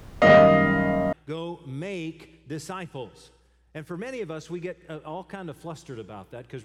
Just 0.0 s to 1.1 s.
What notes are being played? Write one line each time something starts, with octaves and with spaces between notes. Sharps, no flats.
F#2 D#3 G3 A#3 D#5 F5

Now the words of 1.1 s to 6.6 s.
Go make disciples. And for many of us, we get uh, all kind of flustered about that because